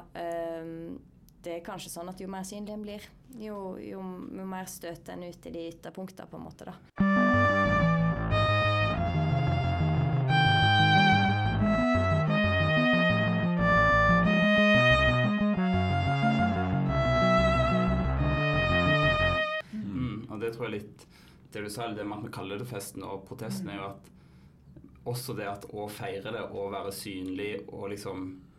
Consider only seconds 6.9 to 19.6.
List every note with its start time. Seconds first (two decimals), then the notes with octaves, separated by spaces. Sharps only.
7.00 G3 D5
7.16 B3
7.33 G2
7.49 G2
7.66 A1
7.82 E3
7.99 A1
8.16 A1
8.32 G#2 D#5
8.48 G#2
8.64 G#2
8.81 A1
8.97 F2 F5
9.14 D#3
9.31 C3
9.47 F2
9.64 F2
9.80 D#3
9.96 C3
10.13 C3
10.30 D#3 G5
10.46 G#2
10.62 G#2
10.79 D#3
10.95 G3
11.12 G#2
11.28 G#2
11.45 A1
11.61 G#3 E5
11.78 B3
11.95 F#2
12.11 D#3
12.28 G#3 D#5
12.44 F#2
12.60 D#3
12.77 B3
12.93 F3
13.10 A2
13.26 F3
13.43 F3
13.59 A1 D5
13.76 A1
13.92 A1
14.09 F3
14.25 G#3 D#5
14.42 G#3
14.58 G#3
14.74 B2
14.91 C2
15.08 B2
15.24 G#3
15.40 G#3
15.56 F#3 F5
15.74 F#2
15.90 C#3
16.06 C#3
16.22 A3
16.39 F#2
16.56 F#3
16.73 C#3
16.89 C2 E5
17.05 B2
17.22 F#3
17.38 C2
17.55 B2
17.71 F#3
17.88 C2
18.04 C2
18.20 D3 D#5
18.37 D3
18.54 F1
18.70 F2
18.86 D3
19.03 F1
19.19 F1